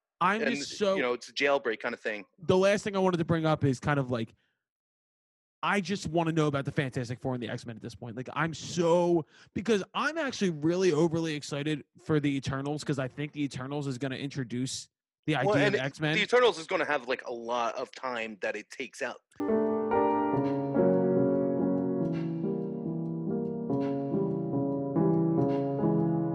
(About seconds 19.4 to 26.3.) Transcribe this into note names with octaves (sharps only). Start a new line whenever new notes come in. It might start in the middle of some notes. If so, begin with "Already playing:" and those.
Already playing: D4 G4 A#4
A3
D4 G4 A#4
C#3
F#3 A#3 C#4
C#3
F#3 A#3 C#4
E3
G3 A#3
E3
G3 A#3
C#3
E3 G3
C#3
E3 G3
C#3
E3 G#3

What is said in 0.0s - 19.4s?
I'm and just so you know, it's a jailbreak kind of thing. the last thing I wanted to bring up is kind of like I just want to know about the Fantastic Four and the X Men at this point. Like I'm so because I'm actually really overly excited for the Eternals because I think the Eternals is going to introduce the idea Well, of X Men. The Eternals is going to have like a lot of time that it takes out